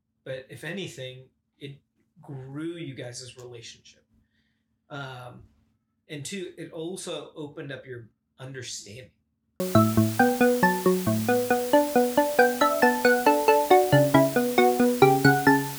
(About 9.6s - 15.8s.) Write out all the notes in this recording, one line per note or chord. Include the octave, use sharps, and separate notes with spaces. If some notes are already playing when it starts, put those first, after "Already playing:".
Already playing: F#3
A2 E5
A2
B3 G5
B3
F#3 A5
F#3
A2
B3
B3
D4
B3
D4
B3 G5
D4 E5
B3 A5
B3 F#5
D4 A4
D4 A4
D4 F#4
C#3 D4
C#3 E4
B3
B3 F#4
B3
C#3 G4
C#3 F#5
C#3 A5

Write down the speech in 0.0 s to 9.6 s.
But if anything, it grew you guys' relationship. Um, and two, it also opened up your understanding.